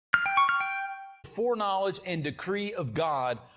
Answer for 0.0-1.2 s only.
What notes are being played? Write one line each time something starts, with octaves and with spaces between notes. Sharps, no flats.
F6
G5
C#6
F6
G5